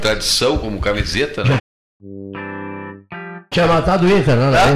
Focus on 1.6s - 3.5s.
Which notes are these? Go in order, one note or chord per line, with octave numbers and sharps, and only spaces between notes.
G2
E3 C4 D4
F3 G3 G4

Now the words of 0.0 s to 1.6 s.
tradição, como camiseta, Já né?